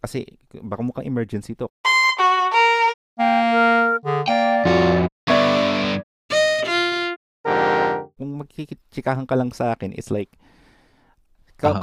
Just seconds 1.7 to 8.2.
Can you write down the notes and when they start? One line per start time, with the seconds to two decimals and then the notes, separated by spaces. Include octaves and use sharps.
1.85 C6
2.20 F#4
2.52 A#4
3.19 A#3 G5
3.51 A#4
4.05 D3 G#4
4.28 A#3 D5 G5
4.65 F2 F4 F#4
5.28 G2 D3 B3 D5 E5 C#6 G#6
6.31 D#5
6.66 F4
7.46 F2 G#2 D3 G4 A#4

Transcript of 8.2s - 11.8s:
Kung magkikitsikahan ka lang sa akin, it's like, ka- Aha.